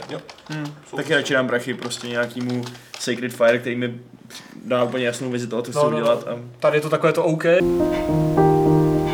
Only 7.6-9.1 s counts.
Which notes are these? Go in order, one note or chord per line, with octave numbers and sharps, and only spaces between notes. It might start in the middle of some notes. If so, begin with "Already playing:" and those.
Already playing: F3 C4 F4
D#4
D#3
D#3 G4
D#3
D#4